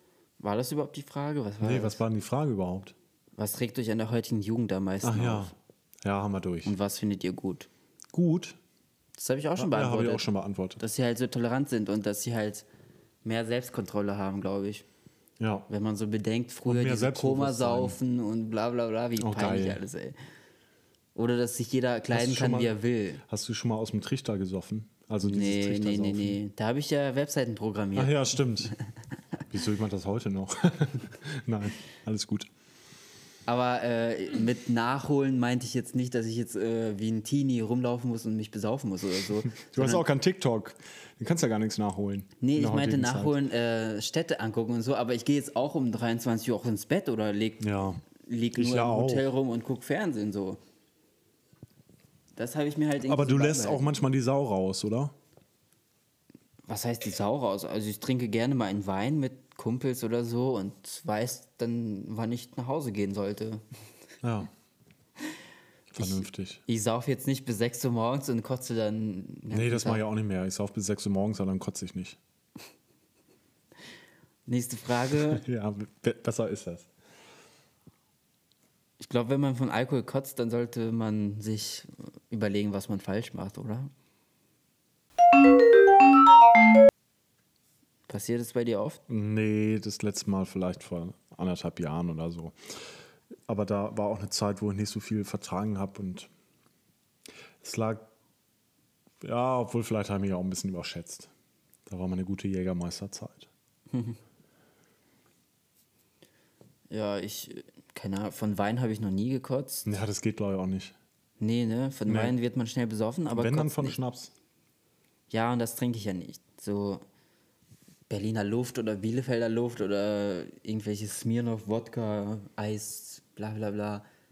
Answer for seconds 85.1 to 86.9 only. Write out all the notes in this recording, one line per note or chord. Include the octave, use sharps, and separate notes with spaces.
F5
C#4
B4
A#4
G4
G5
C#4
E6
A#5
F5
A3
C#5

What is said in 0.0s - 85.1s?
War das überhaupt die Frage? Was, war Nee, das? was war denn die Frage überhaupt? was trägt euch an der heutigen Jugend am meisten Ach ja. auf? Ja, haben wir durch. Und was findet ihr gut? Gut. Das habe ich auch schon Ja, beantwortet. habe ich auch schon beantwortet. Dass sie halt so tolerant sind und dass sie halt mehr Selbstkontrolle haben, glaube ich. Ja. Wenn man so bedenkt, früher diese. Komasaufen und bla bla bla, wie Oh, peinlich geil. alles, ey. Oder dass sich jeder kleiden kann, wie mal- er will. Hast du schon mal aus dem Trichter gesoffen? Also dieses Nee, nee, nee, Trichtersaufen? nee. Da habe ich ja Webseiten programmiert. Ach ja, stimmt. Wieso ich mache das heute noch? Nein, alles gut. Aber äh, mit Nachholen meinte ich jetzt nicht, dass ich jetzt äh, wie ein Teenie rumlaufen muss und mich besaufen muss oder so. Du hast auch kein TikTok. Du kannst ja gar nichts nachholen. Nee, ich meinte nachholen, äh, Städte angucken und so, aber ich gehe jetzt auch um 23 Uhr auch ins Bett oder leg, Ja. Ich nur ja im auch. Hotel rum und guck Fernsehen so. Das habe ich mir halt irgendwie Aber du lässt auch manchmal die Sau raus, oder? Was heißt die Sau raus? Also ich trinke gerne mal einen Wein mit Kumpels oder so und weiß dann, wann ich nach Hause gehen sollte. Ja. Vernünftig. Ich sauf jetzt nicht bis 6 Uhr morgens und kotze dann. nee, das mache ich auch nicht mehr. Ich sauf bis 6 Uhr morgens, aber dann kotze ich nicht. Nächste Frage. Ja, be besser ist das. Ich glaube, wenn man von Alkohol kotzt, dann sollte man sich überlegen, was man falsch macht, oder?